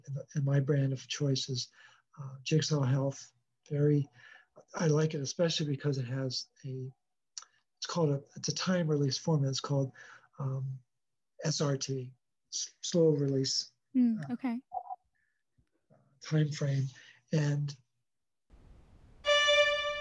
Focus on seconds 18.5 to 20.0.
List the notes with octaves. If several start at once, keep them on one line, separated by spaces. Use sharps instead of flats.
D5